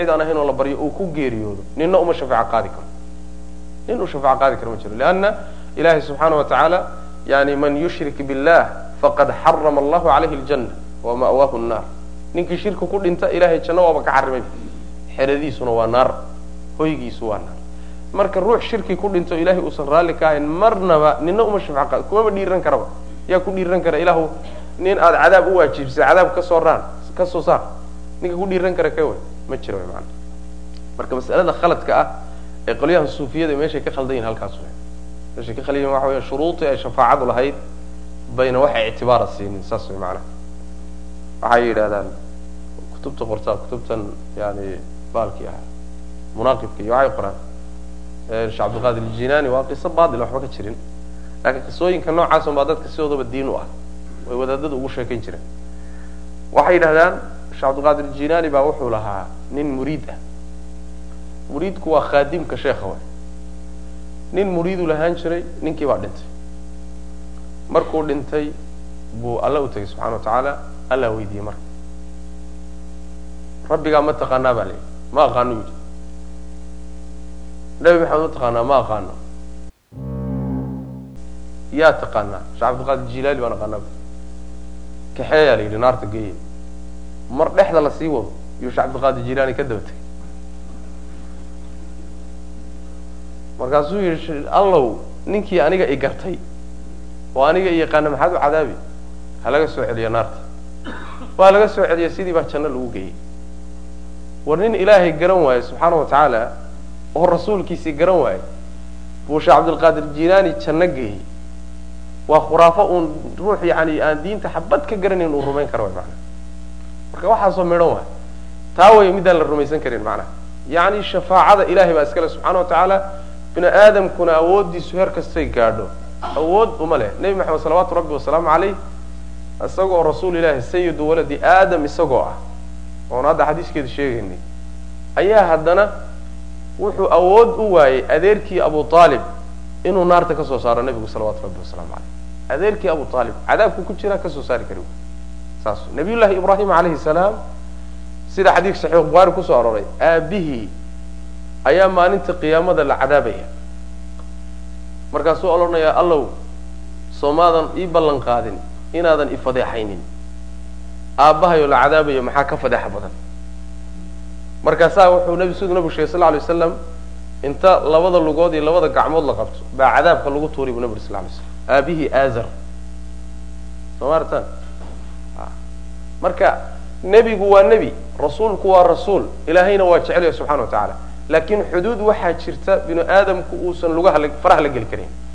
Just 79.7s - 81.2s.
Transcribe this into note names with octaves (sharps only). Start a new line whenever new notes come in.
C2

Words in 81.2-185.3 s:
yaa taqaanaa sheekh cabdilqaadir jilaali baan aqaanaa kaxeeyaa la yidhi naarta geeye. Mar dhexda la sii wado yuu sheekh cabdilqaadir jilaani ka daba tegay markaasuu yidhi allow ninkii aniga i gartay oo aniga i yaqaana maxaad u cadaabi? Ha laga soo celiyo naarta. Waa laga soo celiya sidii baa janno lagu geeyey. War nin ilaahay garan waaye subxaana wa tacaala oo rasuulkiisii garan waaye buu sheekh cabdilqaadir jilaani janno geeyey. Waa khuraafo uun ruux yani aan diinta xabad ka garanayn uu rumayn karo macnaha. Marka waxaasoo midhan waay taa way midaan la rumaysan karin macnaha. Yacni shafaacada ilahay baa iskale subxaana wa tacaala bini aadamkuna awooddiisu heer kastay gaadho. Awood uma leh. Nebi maxamed salawaatu rabbi wasalaamu caleyh isagoo rasuul ilaahi sayidu waladi aadam isagoo ah oon hadda xadiiskeeda sheegaynay ayaa haddana wuxuu awood u waayey adeerkii abu aalib inuu naarta ka soo saaro nebigu salawatu rabbi wasalaamu caleyh adeerkii abu aalib cadaabku ku jiraa ka soo saari kari saas nabiyullaahi ibraahim calayhi salaam sida xadiidka saxiix bukhaari ku soo arooray aabihii ayaa maalinta qiyaamada la cadaabaya. Markaasuu odhanayaa allow soomaadan ii ballan qaadin inaadan ifadeexaynin aabbahayo la cadaabayo maxaa ka fadeexa badan? Markaasaa wuxuu nabi siduu nabigu sheegay sal lay waslam inta labada lugood iyo labada gacmood la qabto baa cadaabka lagu tuuray buu nabi sal lay slam aabihii aazar. Soo maartan marka nebigu waa nebi rasuulku waa rasuul ilaahayna waa jecelya subxana wa tacaala laakiin xuduud waxaa jirta binu aadamku uusan lugaha faraha la geli karin